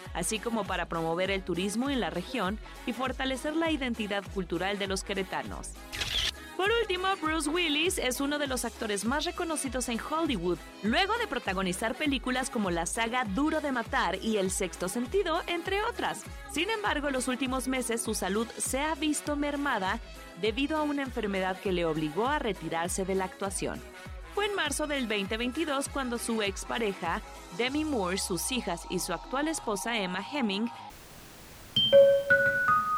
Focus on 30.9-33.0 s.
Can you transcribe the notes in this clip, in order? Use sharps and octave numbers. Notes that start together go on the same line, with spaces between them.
G7
C#5
F#6
F#6
D#6